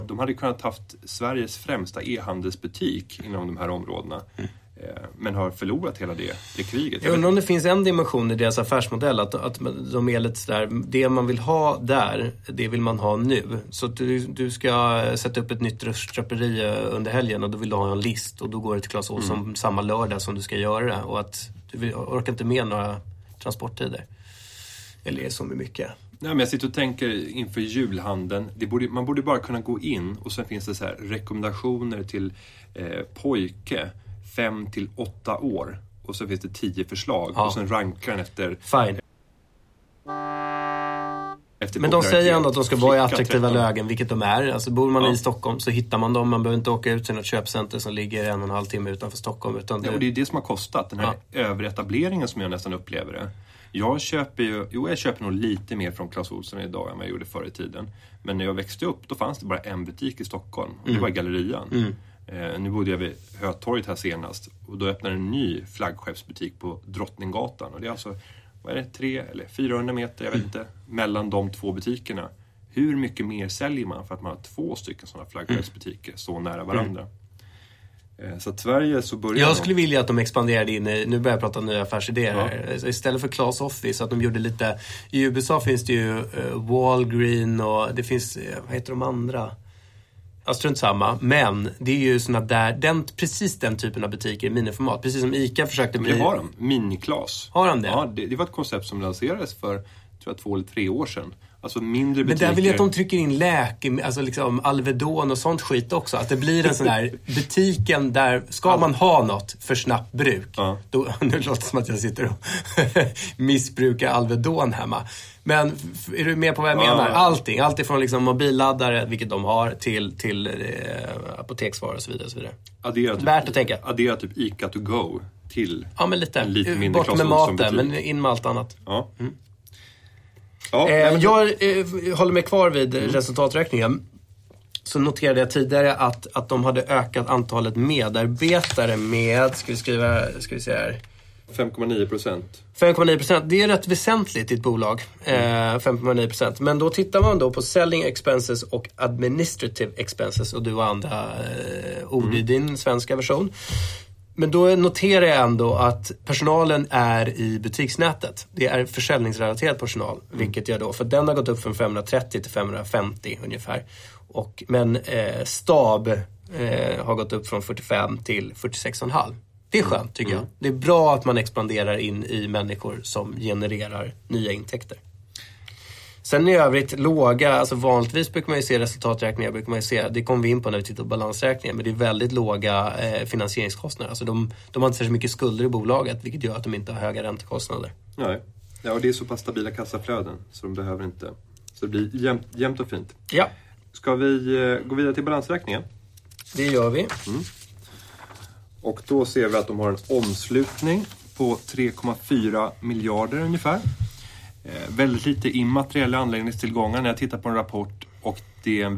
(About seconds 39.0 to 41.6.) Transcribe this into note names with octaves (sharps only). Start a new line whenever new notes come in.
D3 G4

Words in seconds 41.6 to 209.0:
efter Men de säger ändå att de ska vara i attraktiva 13. lägen, vilket de är. Alltså bor man Ja. i Stockholm så hittar man dem. Man behöver inte åka ut till något köpcenter som ligger en och en halv timme utanför Stockholm. Utan Ja, du- och det är det som har kostat, den här överetableringen som jag nästan upplever det. Jag köper ju, jo jag köper nog lite mer från Clas Ohlson idag än vad jag gjorde förr i tiden. Men när jag växte upp då fanns det bara en butik i Stockholm och det var Gallerian. Eh, nu bodde jag vid Hötorget här senast och då öppnade en ny flaggskeppsbutik på Drottninggatan. Och det är alltså, vad är det, tre eller 400 meter, jag vet inte, mellan de två butikerna. Hur mycket mer säljer man för att man har två stycken sådana flaggskeppsbutiker så nära varandra? Eh, Så att Sverige så börjar Jag skulle vilja att de expanderade in i, nu börjar jag prata nya affärsidéer Ja. här. Istället för Clas Office, att de gjorde lite, i USA finns det ju uh, Walgreen och det finns, eh, vad heter de andra? Ja, strunt samma. Men det är ju såna där, den, precis den typen av butiker i miniformat. Precis som ICA försökte Men bli... det har de. Miniklas. Har de det? Ja, det, det var ett koncept som lanserades för tror jag, två eller tre år sedan. Alltså mindre Men butiker. där vill jag att de trycker in läkemedel, alltså liksom Alvedon och sånt skit också. Att det blir en sån här butiken där, ska man ha något för snabbt bruk. Ja. Då, nu låter det som att jag sitter och missbrukar Alvedon hemma. Men är du med på vad jag Ja. menar? Allting. Allt ifrån liksom mobilladdare, vilket de har, till, till eh, apoteksvaror och så vidare. Och så vidare. addera typ, Värt att tänka. Addera typ ICA to go till Ja, men lite. en lite mindre Bort med maten, men in med allt annat. Ja. Ja, Eh, men- jag eh, håller mig kvar vid resultaträkningen. Så noterade jag tidigare att, att de hade ökat antalet medarbetare med, ska vi skriva, ska vi se här. 5,9 procent. 5,9 procent. Det är rätt väsentligt i ett bolag. Eh, 5,9 procent. Men då tittar man då på selling expenses och administrative expenses. Och du har andra eh, ord i din svenska version. Men då noterar jag ändå att personalen är i butiksnätet. Det är försäljningsrelaterad personal. Vilket jag då, för den har gått upp från 530 till 550 ungefär. Och, men eh, stab eh, har gått upp från 45 till 46,5. Det är skönt tycker jag. Det är bra att man expanderar in i människor som genererar nya intäkter. Sen i övrigt låga, alltså vanligtvis brukar man ju se resultaträkningar, brukar man se, det kommer vi in på när vi tittar på balansräkningen, men det är väldigt låga eh, finansieringskostnader. Alltså de, de har inte så mycket skulder i bolaget, vilket gör att de inte har höga räntekostnader. Nej. Ja, och det är så pass stabila kassaflöden så de behöver inte. Så det blir jämnt, jämnt och fint. Ja, Ska vi eh, gå vidare till balansräkningen? det gör vi. Och då ser vi att de har en omslutning på 3,4 miljarder ungefär. Eh, väldigt lite immateriella anläggningstillgångar när jag tittar på en rapport och det är en